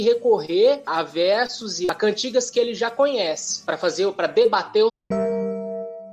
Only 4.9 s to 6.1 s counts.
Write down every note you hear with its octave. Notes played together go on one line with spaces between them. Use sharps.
G3 A#4 E5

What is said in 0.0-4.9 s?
recorrer a versos e a cantigas que ele já conhece para fazer, para debater o